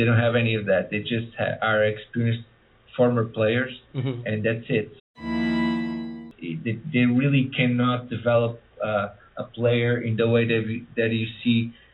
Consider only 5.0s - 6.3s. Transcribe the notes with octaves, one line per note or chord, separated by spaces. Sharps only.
D#2 F3 A#3 E4 B5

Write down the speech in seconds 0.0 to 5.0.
They don't have any of that. They just ha- are experienced former players, mm-hmm. and that's it.